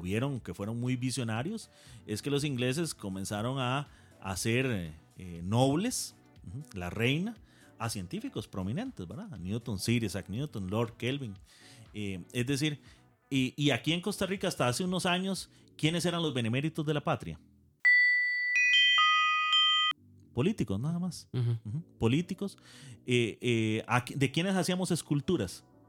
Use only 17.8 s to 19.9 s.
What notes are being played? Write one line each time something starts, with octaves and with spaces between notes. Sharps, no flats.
B6
D#7
G7
D#6
G7